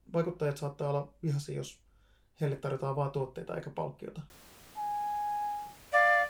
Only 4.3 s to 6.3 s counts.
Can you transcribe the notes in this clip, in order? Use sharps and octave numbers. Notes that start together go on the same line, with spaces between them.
G#5
D5 F5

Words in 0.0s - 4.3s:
vaikuttajat saattaa olla vihaisia, jos heille tarjotaan vain tuotteita eikä palkkiota.